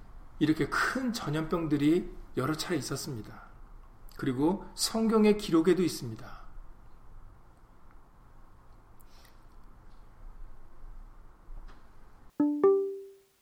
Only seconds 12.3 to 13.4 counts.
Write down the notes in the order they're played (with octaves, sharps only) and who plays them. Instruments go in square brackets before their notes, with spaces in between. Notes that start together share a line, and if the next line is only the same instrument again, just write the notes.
[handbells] D4
G4